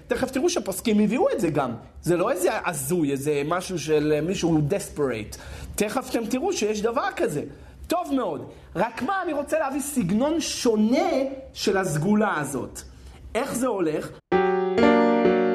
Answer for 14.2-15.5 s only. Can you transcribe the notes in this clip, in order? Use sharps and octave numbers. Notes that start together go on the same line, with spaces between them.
F#3 G4
A#3
D4
F#3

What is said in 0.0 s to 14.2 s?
תכף תראו שפוסקים הביאו את זה גם. זה לא איזה הזוי, איזה משהו של מישהו דספרייט. תכף אתם תראו שיש דבר כזה. טוב מאוד. רק מה, אני רוצה להביא סגנון שונה של הסגולה הזאת. איך זה הולך?